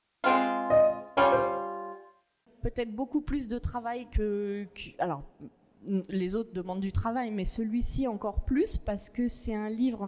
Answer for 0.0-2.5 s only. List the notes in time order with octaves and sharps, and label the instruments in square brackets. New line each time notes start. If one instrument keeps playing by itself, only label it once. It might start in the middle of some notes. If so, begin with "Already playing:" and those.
[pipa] G#3 C4 F4
[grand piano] D#5
[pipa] G3 C#4 F4 [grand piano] C#5
[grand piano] C5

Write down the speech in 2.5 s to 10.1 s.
peut-être beaucoup plus de travail que, alors les autres demandent du travail, mais celui-ci encore plus parce que c'est un livre en